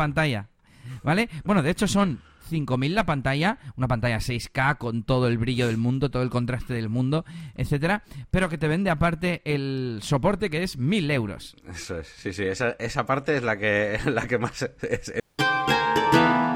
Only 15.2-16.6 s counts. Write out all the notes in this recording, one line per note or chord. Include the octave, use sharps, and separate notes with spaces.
C5 G5 C6 D6
A#4 C5 G#5 A#5
A4 D5
E3 B3 E5 F5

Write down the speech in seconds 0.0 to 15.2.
pantalla. ¿Vale? Bueno, de hecho son 5000 la pantalla, una pantalla 6K con todo el brillo del mundo, todo el contraste del mundo, etcétera, pero que te vende aparte el soporte que es 1000 euros. Eso es, sí, sí, esa, esa parte es la que, la que más he